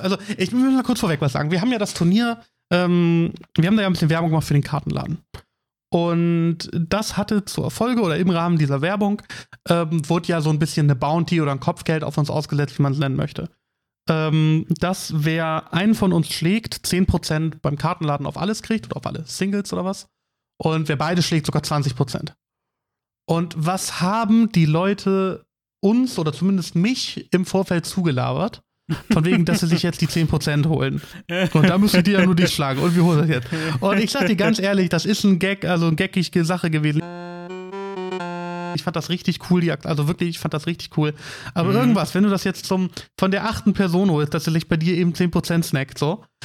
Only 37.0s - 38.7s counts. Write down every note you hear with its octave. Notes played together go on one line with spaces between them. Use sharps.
F3
F#3
G3
F#3
F#3
F3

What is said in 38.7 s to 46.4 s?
Ich fand das richtig cool, die Akt also wirklich, ich fand das richtig cool. Aber mhm. irgendwas, wenn du das jetzt zum, von der achten Person holst, dass sie sich bei dir eben 10% snackt, so,